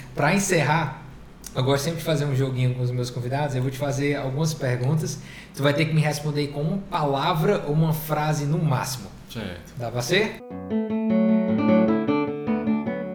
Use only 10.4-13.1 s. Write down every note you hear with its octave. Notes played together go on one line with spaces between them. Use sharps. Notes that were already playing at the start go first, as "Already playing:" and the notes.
Already playing: B3
F#2
A3
A3
F#3
A3
A2
D4
F#3
D3 E4
D3 D4
D3
D2 B3
D2 D4
F#3 B3